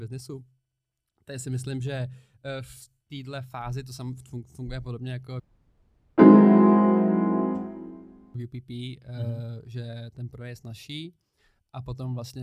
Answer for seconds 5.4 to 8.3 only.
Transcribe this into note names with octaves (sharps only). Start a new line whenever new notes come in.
D#3 F#3 G#3 C4 E4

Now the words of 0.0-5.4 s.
biznesu. Tady si myslím, že uh, v této fázi to sam funguje podobně jako